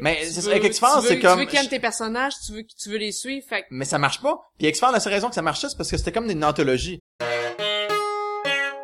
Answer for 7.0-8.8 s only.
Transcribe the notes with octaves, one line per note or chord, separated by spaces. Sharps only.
A#2
G#3
G#4
C#4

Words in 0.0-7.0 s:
Mais c'est ça, X-Files, c'est comme- Tu veux qu'ils aiment tes personnages, tu veux, tu veux les suivre, fait Mais ça marche pas. Puis X-Files, la seule raison que ça marchait, c'est parce que c'était comme une anthologie.